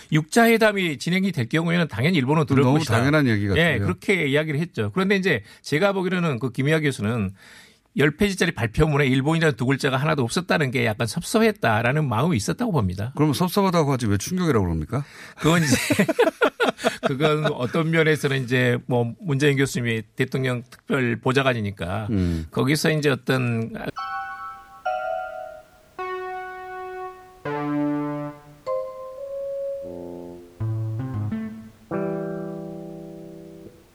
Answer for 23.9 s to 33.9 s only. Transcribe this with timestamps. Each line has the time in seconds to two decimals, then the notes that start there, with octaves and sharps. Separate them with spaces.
23.96 G5 C#6 E6 F#6
24.85 D#5 E5 F#5 F6
25.99 F#4
27.45 D3
28.67 C5 D#5 C6
29.18 C#5
29.83 F2
30.60 A2
30.99 C3
31.14 G#2
31.32 A3
31.91 E3 G3